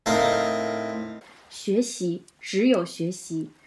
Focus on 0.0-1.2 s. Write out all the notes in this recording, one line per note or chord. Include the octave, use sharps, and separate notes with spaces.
A2 C4 D#4 A#4 F5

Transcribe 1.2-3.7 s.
学习，只有学习。